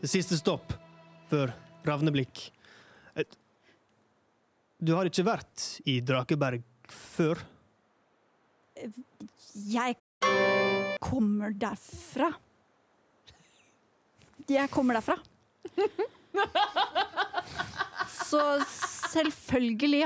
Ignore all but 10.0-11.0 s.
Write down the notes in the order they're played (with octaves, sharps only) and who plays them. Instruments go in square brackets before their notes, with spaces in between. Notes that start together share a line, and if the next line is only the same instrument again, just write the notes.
[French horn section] G#2 B2 G3 [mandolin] C5 C#6 E6 [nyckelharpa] D5